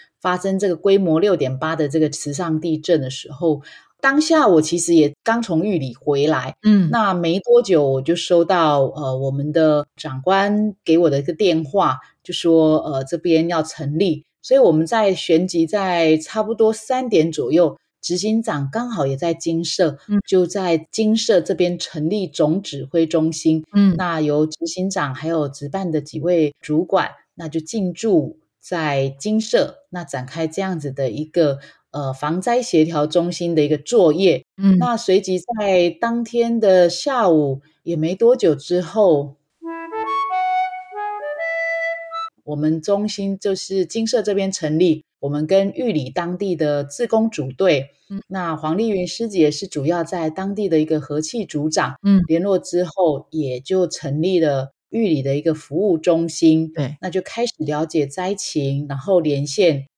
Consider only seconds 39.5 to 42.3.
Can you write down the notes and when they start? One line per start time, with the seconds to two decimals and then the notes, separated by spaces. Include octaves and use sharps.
39.62 E4
39.91 A4
40.05 C#6
40.29 F#5
40.93 G#4
41.21 D5
41.37 E5
42.12 E6